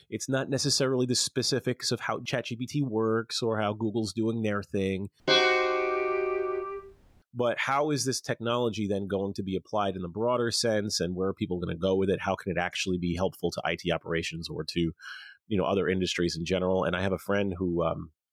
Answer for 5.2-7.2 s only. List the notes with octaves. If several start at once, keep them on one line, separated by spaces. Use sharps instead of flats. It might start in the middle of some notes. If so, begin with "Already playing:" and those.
D#4 F#4 G4 C5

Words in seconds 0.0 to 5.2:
It's not necessarily the specifics of how ChatGPT works or how Google's doing their thing,